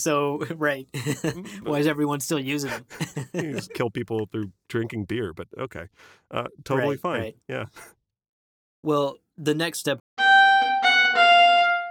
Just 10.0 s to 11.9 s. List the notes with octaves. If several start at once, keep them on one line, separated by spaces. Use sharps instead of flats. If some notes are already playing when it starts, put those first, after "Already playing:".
G5
F#5
F5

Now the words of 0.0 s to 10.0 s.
so right? Why is everyone still using them? you just kill people through drinking beer, but okay. Uh, totally Right, fine. right. Yeah. Well, the next step,